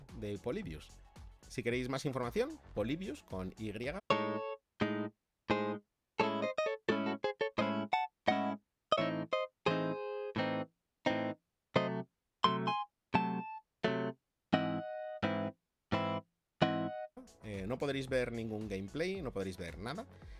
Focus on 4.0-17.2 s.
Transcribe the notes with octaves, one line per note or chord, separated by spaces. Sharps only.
A2 G#3 D#4 A4 C#5
A2 G#3 D#4
A2 G#3 D#4 G#4 C5
A2 G#3 C#4 E4 A4 C#5
C5 D#5
D#5
A4 C#5
A2 G#3 C#4 E4 F#4 A4
F#4 A4
G#4 C5
A4 C#5
A2 G#3 C#4 E4 C5 D#5
F#5 A5
A2 G#3 C#4 E4 D#5 F#5
D#5
A2 E3 C4 D#4 C#5 E5
C5 D#5
A2 E3 C4 D#4 G#4 C5
A2 E3 C4 D#4
A2 E3 C4 D#4
C3 F#3 A3 C5 D#5
C3 F#3 A3 C6
G#5 C6
C3 F#3 A3 A5
C3 F#3 A3
G#2 E3 C4 E4 D#5 F#5
G#2 E3 C4 E4
G#2 E3 C4 E4
G#2 E3 C4 E4 D#5 F#5